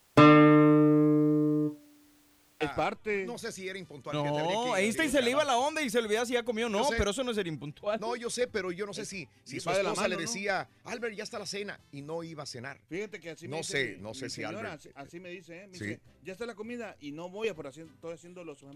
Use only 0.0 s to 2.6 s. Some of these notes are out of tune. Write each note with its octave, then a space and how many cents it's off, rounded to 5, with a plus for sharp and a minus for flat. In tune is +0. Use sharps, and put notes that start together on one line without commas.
D3 +45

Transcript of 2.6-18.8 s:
Es parte. No sé si era impuntual. fíjate, habría No, que- Einstein se le iba la onda y se olvidaba si ya comió o no, sé. pero eso no es ser impuntual. No, yo sé, pero yo no sé si, si su va de la esposa le mano, ¿no? decía, Albert, ya está la cena, y no iba a cenar. Fíjate que así me No dice sé, mi- no sé mi si señora, Albert- así, así me dice, ¿eh? Me Sí. dice, ya está la comida y no voy a por haciendo, estoy haciendo los ejemplos.